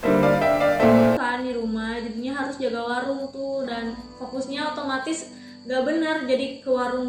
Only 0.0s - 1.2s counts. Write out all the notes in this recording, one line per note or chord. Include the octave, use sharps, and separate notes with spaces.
D3 G3 A#3 C5 E5
D5 F5
E5 G5
D5 F5
A#2 A3 C5 E5